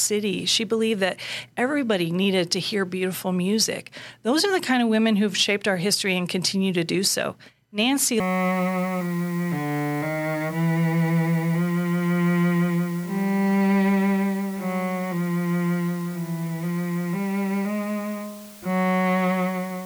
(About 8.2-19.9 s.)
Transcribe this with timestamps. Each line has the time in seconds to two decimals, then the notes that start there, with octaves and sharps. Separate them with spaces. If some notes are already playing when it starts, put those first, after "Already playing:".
Already playing: F#3
9.00 F3
9.51 D3
10.02 D#3
10.52 E3
11.54 F3
13.07 G3
14.60 F#3
15.11 F3
16.12 E3
16.63 F3
17.13 G3
17.64 G#3
18.66 F#3